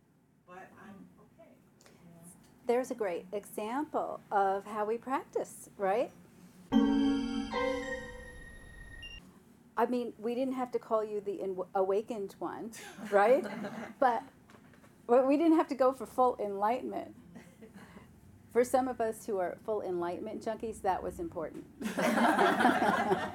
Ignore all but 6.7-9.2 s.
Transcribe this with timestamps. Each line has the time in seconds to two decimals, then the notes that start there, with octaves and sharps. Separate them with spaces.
6.72 A3 A#3 C#4 G5 G7
7.51 B4 C5 G5 A#5 C6
7.82 A#6
9.03 F7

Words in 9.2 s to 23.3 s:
I mean, we didn't have to call you the awakened one, right? but we didn't have to go for full enlightenment. For some of us who are full enlightenment junkies, that was important.